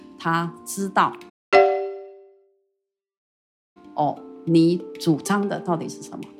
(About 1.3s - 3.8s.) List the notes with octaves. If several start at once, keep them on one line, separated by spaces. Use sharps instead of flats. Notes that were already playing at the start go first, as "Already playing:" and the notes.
G4 D5 F5 F#5